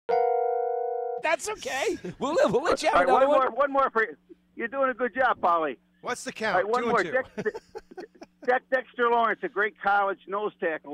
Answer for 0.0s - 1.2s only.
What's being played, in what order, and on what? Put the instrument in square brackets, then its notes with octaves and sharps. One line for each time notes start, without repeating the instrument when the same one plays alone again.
[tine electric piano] A#4 B4 F5 F#5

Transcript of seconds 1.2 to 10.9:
That's okay. We'll, we'll let you have right, another one one. more, one more for you. You're doing a good job, Polly. What's the count? right, one two more. and two. Dex, Dex, Dexter Lawrence, a great college nose tackle.